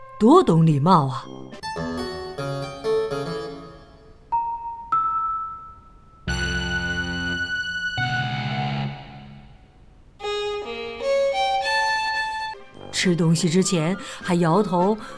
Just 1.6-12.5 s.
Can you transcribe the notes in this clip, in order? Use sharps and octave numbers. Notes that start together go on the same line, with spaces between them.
A5
E2
F#4
C#3
G5
A3
C#3
E3
A#5
E6
C2 F2 F#6
C#2 B2 D3 F#5
G#4
A#3
C#5
G5
A5
A5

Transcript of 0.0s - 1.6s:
多懂礼貌啊，